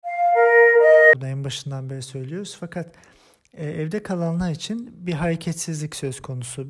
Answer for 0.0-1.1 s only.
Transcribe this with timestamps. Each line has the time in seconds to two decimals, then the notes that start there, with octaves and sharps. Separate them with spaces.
0.04 F5
0.34 A#4
0.79 D#5